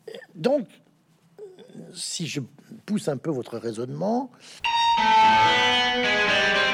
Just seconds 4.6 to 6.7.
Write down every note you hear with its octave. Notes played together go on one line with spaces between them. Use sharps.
A#5
A3
A2
B3
G#3
G3
C4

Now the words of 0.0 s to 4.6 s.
donc, si je pousse un peu votre raisonnement,